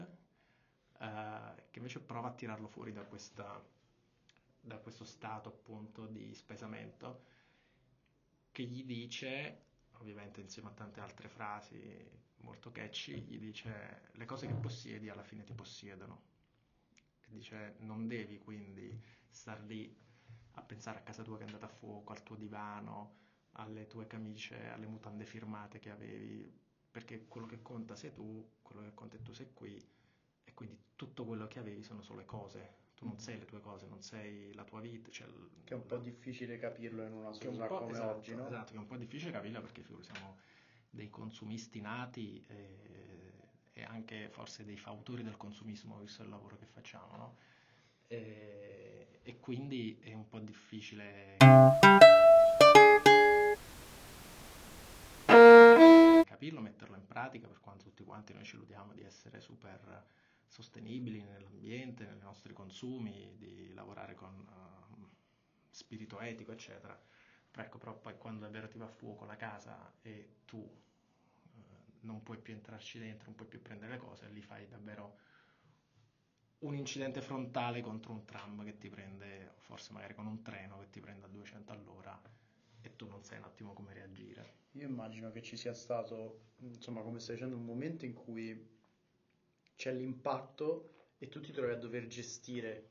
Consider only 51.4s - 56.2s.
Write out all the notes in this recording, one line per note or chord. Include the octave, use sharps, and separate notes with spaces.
C3
G3
E5
D5
G#4
G#4
A#3
E4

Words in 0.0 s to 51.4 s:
eh, che invece prova a tirarlo fuori da, questa, da questo stato appunto di spesamento, che gli dice, ovviamente insieme a tante altre frasi molto catchy, gli dice le cose che possiedi alla fine ti possiedono. Dice non devi quindi star lì a pensare a casa tua che è andata a fuoco, al tuo divano, alle tue camicie, alle mutande firmate che avevi, perché quello che conta sei tu, quello che conta è tu sei qui, e quindi tutto quello che avevi sono solo le cose. Tu non sei le tue cose, non sei la tua vita. Cioè, Che è un po' difficile capirlo in una un società po'- come esatto, oggi, no? Esatto, che è un po' difficile capirla perché siamo dei consumisti nati e, e anche forse dei fautori del consumismo, visto il lavoro che facciamo, no? E, e quindi è un po' difficile